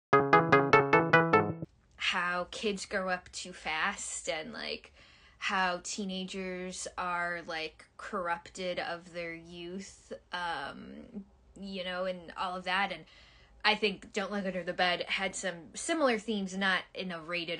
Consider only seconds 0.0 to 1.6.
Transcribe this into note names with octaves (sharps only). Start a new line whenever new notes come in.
C#3 G#4
E3 G#4
C#3 G#4
C#3 A4
E3 A4
E3 B4
G#2 A4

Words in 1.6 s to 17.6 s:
how kids grow up too fast and like how teenagers are like corrupted of their youth um you know and all of that and I think Don't Look Under the Bed had some similar themes, not in a rated